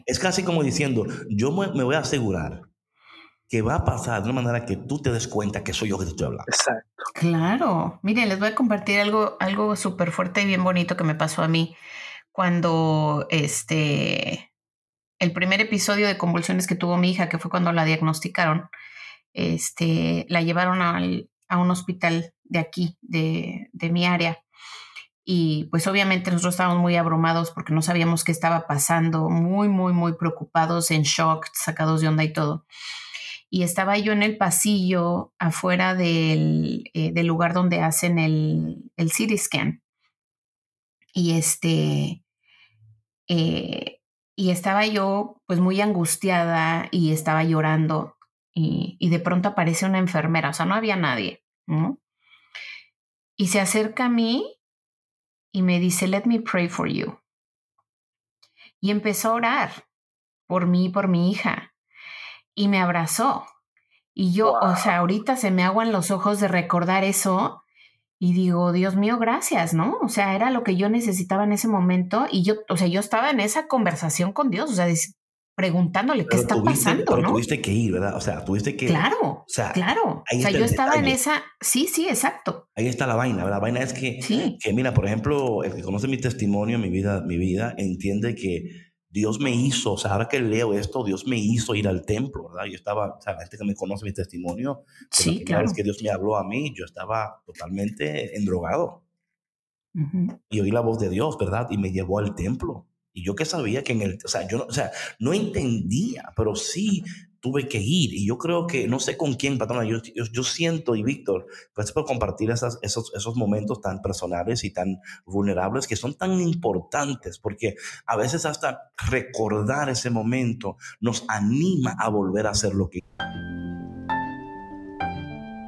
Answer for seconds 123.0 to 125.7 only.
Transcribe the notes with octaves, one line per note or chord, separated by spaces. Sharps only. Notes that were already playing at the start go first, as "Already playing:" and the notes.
F1 G5 G6
F2
C4
F3
F1
C4
C3 A5 A6
D4
G4
G3
D4
G4
F2 G5 G6
D3
A3
A3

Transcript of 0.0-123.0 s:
Es casi como diciendo, yo me, me voy a asegurar que va a pasar de una manera que tú te des cuenta que soy yo que te estoy hablando. Exacto. Claro. Miren, les voy a compartir algo, algo súper fuerte y bien bonito que me pasó a mí cuando este el primer episodio de convulsiones que tuvo mi hija, que fue cuando la diagnosticaron, este, la llevaron al, a un hospital de aquí, de, de mi área. Y pues obviamente nosotros estábamos muy abrumados porque no sabíamos qué estaba pasando, muy, muy, muy preocupados, en shock, sacados de onda y todo y estaba yo en el pasillo afuera del, eh, lugar donde hacen el, el CT scan. Y este, eh, y estaba yo pues muy angustiada y estaba llorando y, y, de pronto aparece una enfermera, o sea, no había nadie, Y se acerca a mí y me dice, let me pray for you. Y empezó a orar por mí y por mi hija y me abrazó. Y yo, o sea, ahorita se me aguan los ojos de recordar eso y digo, Dios mío, gracias, ¿no? O sea, era lo que yo necesitaba en ese momento y yo, o sea, yo estaba en esa conversación con Dios, o sea, preguntándole qué está pasando, pero ¿no? tuviste que ir, ¿verdad? O sea, tuviste que Claro. O sea, claro. o sea, yo estaba en esa, sí, sí, exacto. Ahí está la vaina, ¿verdad? La vaina es que, que mira, por ejemplo, el que conoce mi testimonio, mi vida, mi vida, entiende que Dios me hizo, o sea, ahora que leo esto, Dios me hizo ir al templo, ¿verdad? Yo estaba, o sea, la gente que me conoce mi testimonio, sí, la vez que Dios me habló a mí, yo estaba totalmente endrogado. Y oí la voz de Dios, ¿verdad? Y me llevó al templo. Y yo que sabía que en el, o sea, yo no, o sea, no entendía, pero sí tuve que ir. Y yo creo que, no sé con quién, patrona, yo, yo, siento, y Víctor, pues por compartir esas, esos, esos momentos tan personales y tan vulnerables que son tan importantes, porque a veces hasta recordar ese momento nos anima a volver a hacer lo que